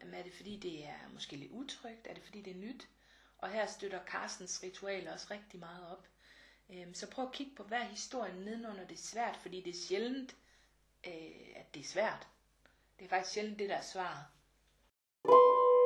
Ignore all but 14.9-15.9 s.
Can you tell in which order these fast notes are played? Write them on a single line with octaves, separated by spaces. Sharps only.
D5 B4 C6